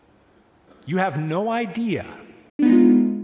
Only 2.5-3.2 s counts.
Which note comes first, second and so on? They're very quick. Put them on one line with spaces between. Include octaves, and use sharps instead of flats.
D4 B3 D#4 G#3 F4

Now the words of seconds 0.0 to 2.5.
You have no idea